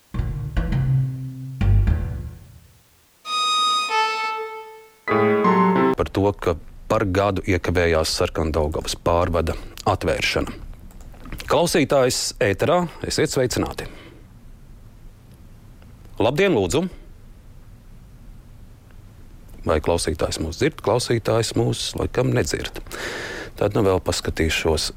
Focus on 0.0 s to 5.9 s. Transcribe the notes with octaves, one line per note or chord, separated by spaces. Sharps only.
A#2 D3
E3
C3
G1
E2 A#2
D#6
A4
A2 G#3 G#4 D#6 B6
F#3 G3 A4 C6
C3 E4